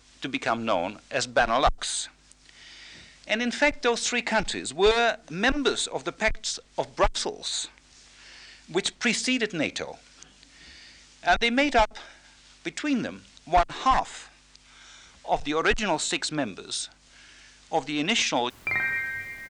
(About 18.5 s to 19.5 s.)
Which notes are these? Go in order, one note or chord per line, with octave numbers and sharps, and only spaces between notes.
G6 A#6 C7 D7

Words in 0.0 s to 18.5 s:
to become known as Benelux. And in fact, those three countries were members of the Pacts of Brussels, which preceded NATO. And they made up, between them, one half of the original six members of the initial